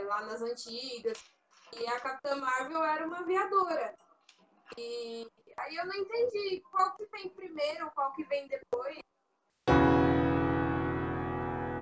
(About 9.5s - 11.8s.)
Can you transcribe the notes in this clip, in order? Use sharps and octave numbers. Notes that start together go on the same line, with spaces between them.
E1 E2 C#3 E3 F#4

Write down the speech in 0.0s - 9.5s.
Lá nas antigas. E a Capitã Marvel era uma aviadora. E aí eu não entendi qual que vem primeiro, qual que vem depois.